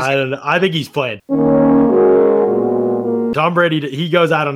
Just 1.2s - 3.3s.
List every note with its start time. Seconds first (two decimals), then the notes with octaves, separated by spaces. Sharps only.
1.31 D#3 A#3 C#4
1.88 G#3 C#4 F#4 A#4
2.46 A#2 G#3 B3 F#4
3.03 A#3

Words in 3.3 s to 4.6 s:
Tom Brady, he goes out on